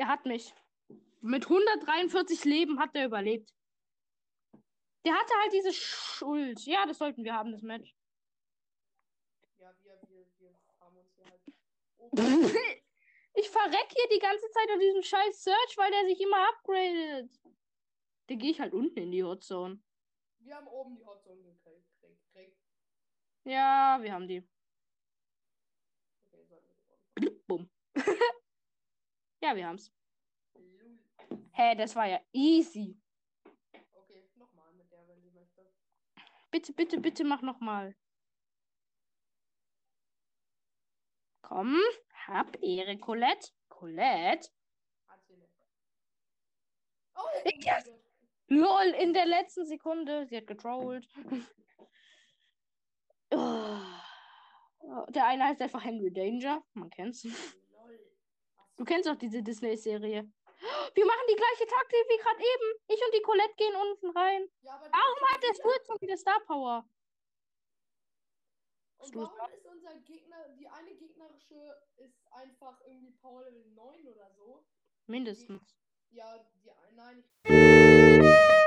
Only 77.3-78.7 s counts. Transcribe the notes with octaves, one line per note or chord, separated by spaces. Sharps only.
D#2 A4
D#5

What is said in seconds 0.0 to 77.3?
Er hat mich. Mit 143 Leben hat er überlebt. Der hatte halt diese Schuld. Ja, das sollten wir haben, das Match. Ja, wir, wir, wir haben uns hier halt. ich verreck hier die ganze Zeit an diesem scheiß Search, weil der sich immer upgradet. Da gehe ich halt unten in die Hotzone. Wir haben oben die Hotzone gekriegt. Ja, wir haben die. Okay, wir Bumm. ja, wir haben's. Hä, hey, das war ja easy. Okay, nochmal mit der, wenn sie möchte. Bitte, bitte, bitte mach nochmal. Komm, hab Ehre, Colette. Colette. Oh, yes. LOL, in der letzten Sekunde. Sie hat getrollt. oh. Der eine heißt einfach Henry Danger. Man kennt's. Du kennst auch diese Disney-Serie. Wir machen die gleiche Taktik wie gerade eben. Ich und die Colette gehen unten rein. Ja, warum hat der Sturzung wieder Star Power? Und warum ist unser Gegner, die eine gegnerische ist einfach irgendwie Power Level 9 oder so? Mindestens. Die, ja, die, nein, ich